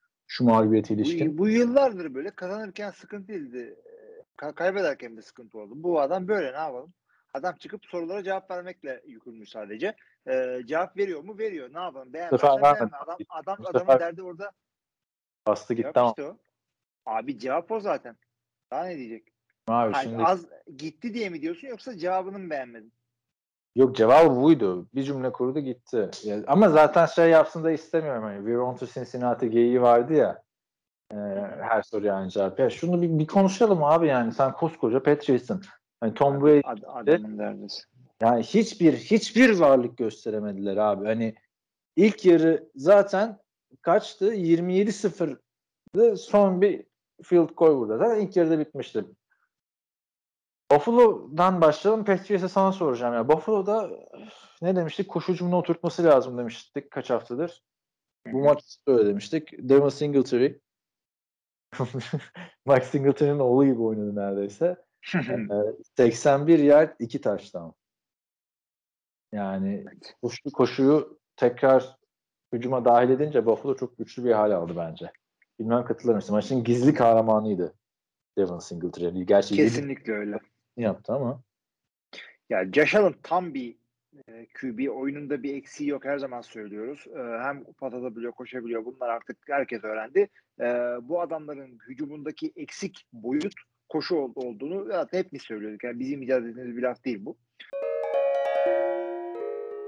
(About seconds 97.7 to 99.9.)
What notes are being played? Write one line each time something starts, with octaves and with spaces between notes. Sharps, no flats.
C#5
A#4 D#5
G#5
C#5 F5
F5
D#5 G#5
C#5 F5
F4
A#4
G#4
G#4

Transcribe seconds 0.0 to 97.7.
şu mağlubiyete ilişkin. Bu, bu yıllardır böyle kazanırken sıkıntı değildi. Ka- kaybederken de sıkıntı oldu. Bu adam böyle ne yapalım? Adam çıkıp sorulara cevap vermekle yükümlü sadece. Ee, cevap veriyor mu? Veriyor. Ne yapalım? Beğenmezsen beğenme. Adam, adam, Bu adamın sefer- derdi orada. Bastı gitti ama işte. Abi cevap o zaten. Daha ne diyecek? abi şimdi az gitti diye mi diyorsun yoksa cevabını mı beğenmedin? Yok cevabı buydu. Bir cümle kurdu gitti. Ya, ama zaten şey yapsın da istemiyorum. Hani We want to Cincinnati geyiği vardı ya. e, her soruya aynı cevap. Ya şunu bir, bir konuşalım abi yani. Sen koskoca Patriots'ın. Hani Tom Brady Ad, adamın derdisi. Yani hiçbir hiçbir varlık gösteremediler abi. Hani ilk yarı zaten kaçtı? 27-0'dı. Son bir field goal burada. Zaten ilk yarıda bitmişti. Buffalo'dan başlayalım. Patriots'e sana soracağım. Ya Buffalo'da ne demiştik? Koşucumunu oturtması lazım demiştik kaç haftadır. Bu maç öyle demiştik. Devin Singletary Mike Singletary'nin oğlu gibi oynadı neredeyse. Ee, 81 yard 2 touchdown. Yani koşu, koşuyu tekrar hücuma dahil edince Buffalo çok güçlü bir hale aldı bence. Bilmem katılır mısın? Maçın gizli kahramanıydı Devin Singletary. Gerçi yedi Kesinlikle öyle. yaptı ama. Ya Josh Allen tam bir e, QB. Oyununda bir eksiği yok her zaman söylüyoruz. E, hem patlatabiliyor, koşabiliyor. Bunlar artık herkes öğrendi. E, bu adamların hücumundaki eksik boyut koşu ol- olduğunu zaten hepimiz söylüyorduk. Yani bizim icat ettiğimiz bir laf değil bu.